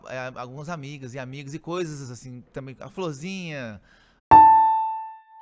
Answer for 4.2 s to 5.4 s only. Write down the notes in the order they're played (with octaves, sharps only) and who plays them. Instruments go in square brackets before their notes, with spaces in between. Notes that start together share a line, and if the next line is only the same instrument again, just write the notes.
[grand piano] A5